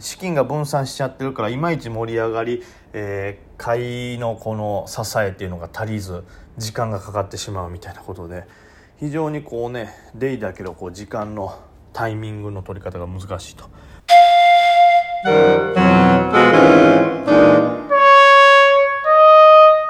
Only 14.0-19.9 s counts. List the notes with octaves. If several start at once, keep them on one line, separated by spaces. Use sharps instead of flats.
F5
F#2 D#3 F3 G3 A#4 F#5
F2 B2 E3 F#3
B2 F3 G#3 B3 F#4 A4
G#2 D#3 E3 C4 C#4 F4
A#2 E3 G#3 D4 D#4
C#5
D#5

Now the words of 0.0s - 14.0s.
資金が分散しちゃってるからいまいち盛り上がり、えー、買いのこの支えっていうのが足りず時間がかかってしまうみたいなことで非常にこうねデイだけどこう時間のタイミングの取り方が難しいと。